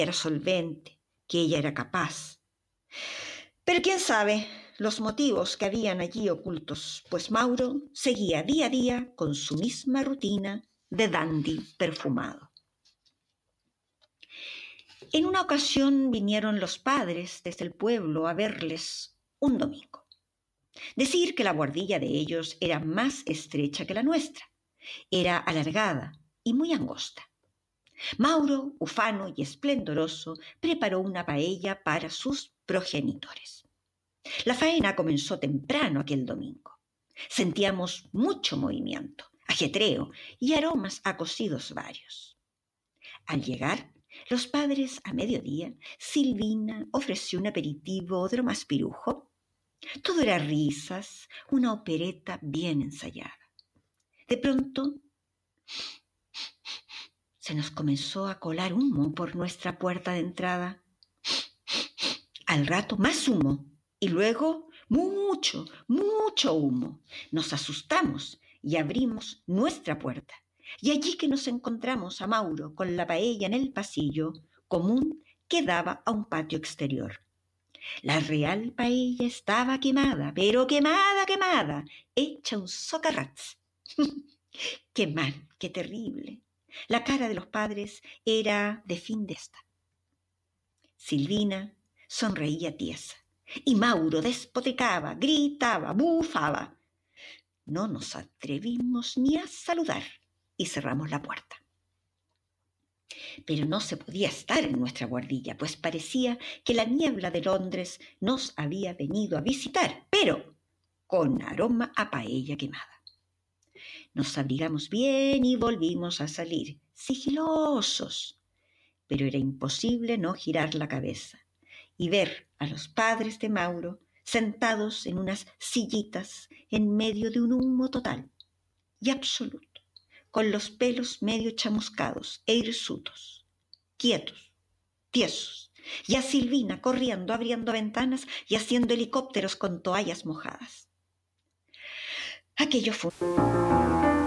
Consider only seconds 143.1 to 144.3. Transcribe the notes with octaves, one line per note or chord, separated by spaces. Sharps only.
F3
A#1
F3
E2
E3
D4